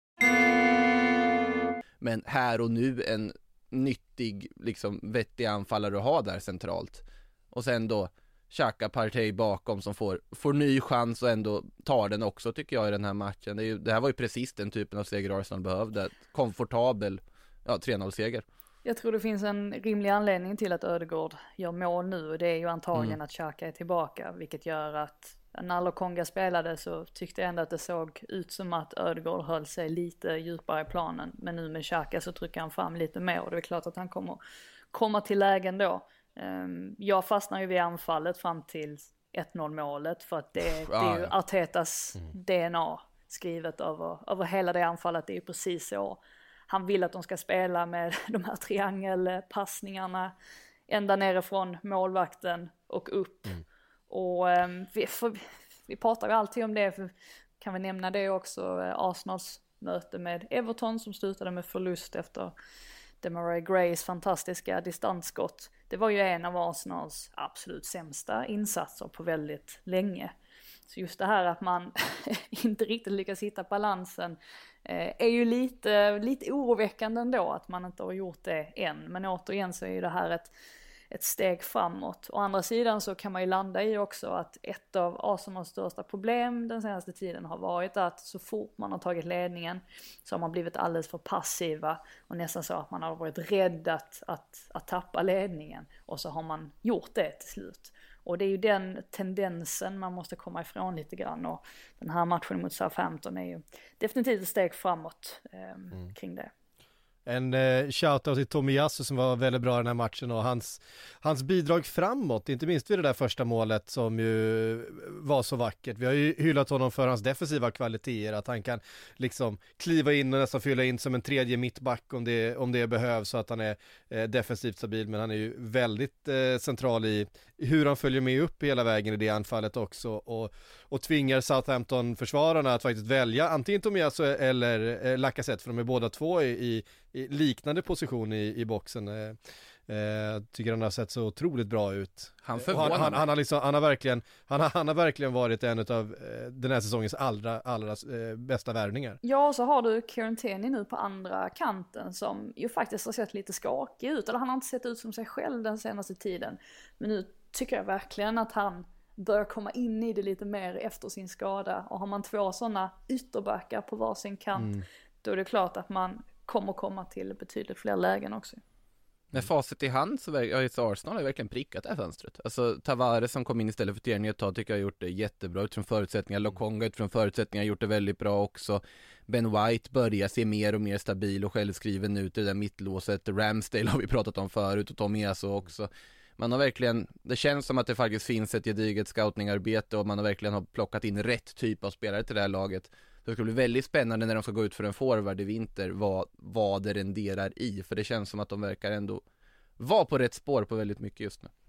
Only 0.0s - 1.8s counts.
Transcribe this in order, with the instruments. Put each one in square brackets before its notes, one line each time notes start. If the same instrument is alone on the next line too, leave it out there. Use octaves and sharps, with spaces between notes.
[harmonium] F2 A#3 [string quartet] B3 F4 [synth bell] C7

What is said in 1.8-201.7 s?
men här och nu en nyttig, liksom vettig anfallare att ha där centralt. Och sen då Xhaka Partey bakom som får, får ny chans och ändå tar den också tycker jag i den här matchen. Det, är ju, det här var ju precis den typen av seger Arsenal behövde. Komfortabel, ja 3-0-seger. Jag tror det finns en rimlig anledning till att Ödegård gör mål nu och det är ju antagligen mm. att Xhaka är tillbaka. Vilket gör att när Lokonga spelade så tyckte jag ändå att det såg ut som att Ödegård höll sig lite djupare i planen. Men nu med Xhaka så trycker han fram lite mer och det är klart att han kommer komma till lägen då. Ehm, jag fastnar ju vid anfallet fram till 1-0 målet för att det, det är ju Artetas mm. DNA skrivet över, över hela det anfallet. Det är ju precis så. Han vill att de ska spela med de här triangelpassningarna ända nerifrån målvakten och upp. Mm. Och um, vi, för, vi pratar ju alltid om det, för, kan vi nämna det också, eh, Arsenals möte med Everton som slutade med förlust efter Demarai Grays fantastiska distansskott. Det var ju en av Arsenals absolut sämsta insatser på väldigt länge. Så just det här att man inte riktigt lyckas hitta balansen eh, är ju lite, lite oroväckande ändå att man inte har gjort det än. Men återigen så är ju det här ett ett steg framåt. Å andra sidan så kan man ju landa i också att ett av Arsenals största problem den senaste tiden har varit att så fort man har tagit ledningen så har man blivit alldeles för passiva och nästan så att man har varit rädd att, att, att tappa ledningen och så har man gjort det till slut. Och det är ju den tendensen man måste komma ifrån lite grann och den här matchen mot Southampton är ju definitivt ett steg framåt eh, mm. kring det. En eh, shoutout till Tomiyasu som var väldigt bra i den här matchen och hans, hans bidrag framåt, inte minst vid det där första målet som ju var så vackert. Vi har ju hyllat honom för hans defensiva kvaliteter, att han kan liksom kliva in och nästan fylla in som en tredje mittback om det, om det behövs så att han är eh, defensivt stabil, men han är ju väldigt eh, central i, hur han följer med upp hela vägen i det anfallet också och, och tvingar Southampton-försvararna att faktiskt välja antingen Tomiyasu eller eh, Lacazette, för de är båda två i, i liknande position i, i boxen. Eh, eh, tycker han har sett så otroligt bra ut. Han förvånar han, han, han, har liksom, han har verkligen, han har, han har verkligen varit en av eh, den här säsongens allra, allra eh, bästa värvningar. Ja, så har du Kieran Tierney nu på andra kanten som ju faktiskt har sett lite skakig ut, eller han har inte sett ut som sig själv den senaste tiden. Men nu tycker jag verkligen att han börjar komma in i det lite mer efter sin skada. Och har man två sådana ytterbackar på varsin kant, mm. då är det klart att man kommer komma till betydligt fler lägen också. Med facit i hand så har Arsenal har verkligen prickat det här fönstret. Alltså Tavares som kom in istället för Tierney ett tag tycker jag har gjort det jättebra utifrån förutsättningar. Lokonga utifrån förutsättningar har gjort det väldigt bra också. Ben White börjar se mer och mer stabil och självskriven ut i det där mittlåset. Ramsdale har vi pratat om förut och Tom Easo också. Man har verkligen, det känns som att det faktiskt finns ett gediget scoutingarbete och man har verkligen har plockat in rätt typ av spelare till det här laget. Det ska bli väldigt spännande när de ska gå ut för en forward i vinter, vad, vad det renderar i, för det känns som att de verkar ändå vara på rätt spår på väldigt mycket just nu.